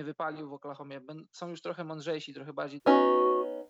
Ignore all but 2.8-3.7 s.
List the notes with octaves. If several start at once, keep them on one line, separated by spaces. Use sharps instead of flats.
B3 C#4 D#4 F#4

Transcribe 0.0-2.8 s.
wypalił w Oklahomie, są już trochę mądrzejsi, trochę bardziej